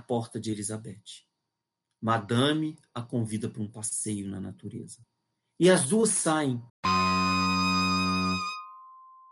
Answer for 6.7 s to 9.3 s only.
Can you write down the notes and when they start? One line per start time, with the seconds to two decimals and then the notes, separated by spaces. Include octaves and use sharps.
6.85 F#2 C6 D#6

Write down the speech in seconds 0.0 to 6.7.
porta de Elizabeth. Madame a convida para um passeio na natureza. E as duas saem